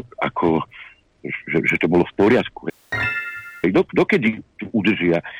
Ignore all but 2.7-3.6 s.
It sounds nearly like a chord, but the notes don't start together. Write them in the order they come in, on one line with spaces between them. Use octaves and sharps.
A#6 C7 F6 A6 E7